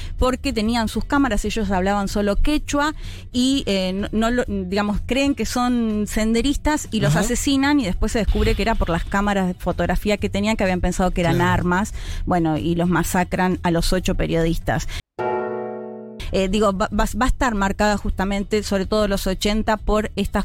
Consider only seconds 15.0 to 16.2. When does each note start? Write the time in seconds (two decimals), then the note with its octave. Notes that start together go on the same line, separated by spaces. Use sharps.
15.19 B2 A3 F#4 A#4